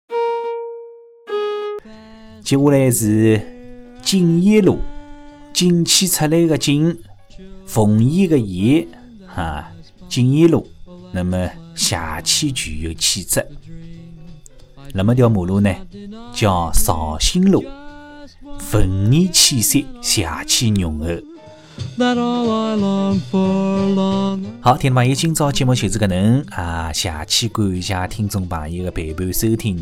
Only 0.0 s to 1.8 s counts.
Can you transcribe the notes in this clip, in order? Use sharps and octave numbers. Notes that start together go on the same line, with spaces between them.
A#4
G#4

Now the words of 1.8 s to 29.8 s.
接下来是锦业路，锦气出来的锦，凤仪的仪啊，锦业路。那么邪气具有气质。那么条马路呢叫绍兴路，文艺气息，邪气浓厚。好，听众朋友，今朝节目就是搿能啊！谢谢感谢听众朋友的陪伴收听。